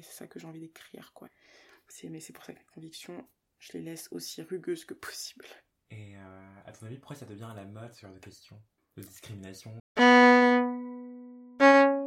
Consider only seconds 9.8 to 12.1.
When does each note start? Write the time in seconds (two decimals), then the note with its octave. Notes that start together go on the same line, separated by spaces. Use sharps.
9.98 B3
11.60 C#4